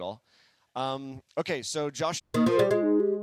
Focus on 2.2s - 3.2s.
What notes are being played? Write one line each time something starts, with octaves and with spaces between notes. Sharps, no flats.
D#3 A#3
F3 A#4
G3 G#4
G4
G#3 F4
D#4
G4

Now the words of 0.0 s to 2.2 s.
all. Um, okay, so Josh